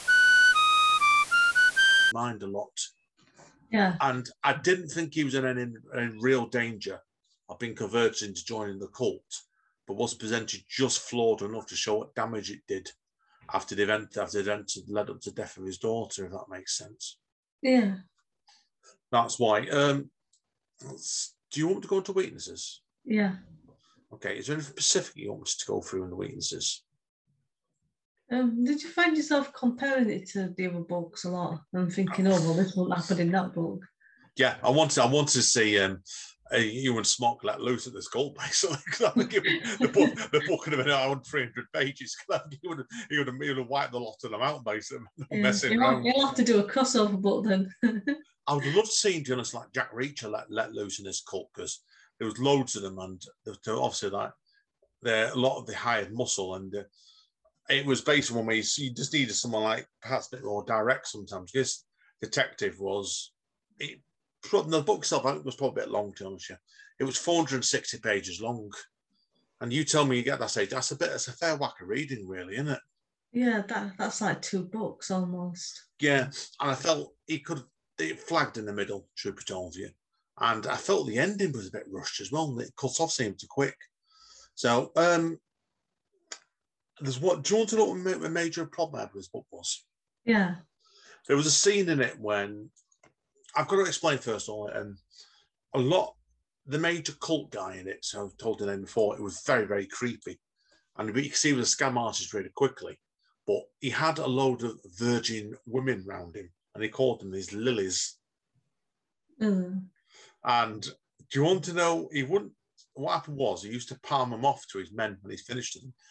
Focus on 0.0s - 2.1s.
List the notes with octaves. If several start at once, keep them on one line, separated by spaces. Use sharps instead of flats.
F#6
D#6
D6
F6
F#6
G6